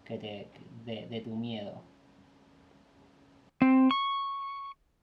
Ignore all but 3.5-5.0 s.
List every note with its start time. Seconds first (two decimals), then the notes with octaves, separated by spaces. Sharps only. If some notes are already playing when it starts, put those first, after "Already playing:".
3.62 C4
3.91 C#6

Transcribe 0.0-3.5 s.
que te, de, de tu miedo?